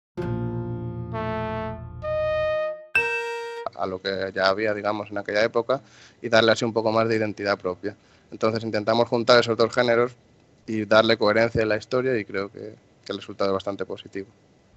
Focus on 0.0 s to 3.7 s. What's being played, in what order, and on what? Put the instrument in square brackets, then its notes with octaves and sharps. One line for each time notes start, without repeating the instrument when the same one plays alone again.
[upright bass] E1 A#1 [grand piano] F3
[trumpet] A3
D#5
[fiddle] A#4 [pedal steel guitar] G6 [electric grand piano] E7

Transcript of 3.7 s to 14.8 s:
a, lo que ya había, digamos, en aquella época y darle así un poco más de identidad propia. Entonces, intentamos juntar esos dos géneros y darle coherencia en la historia y creo que, que el resultado es bastante positivo.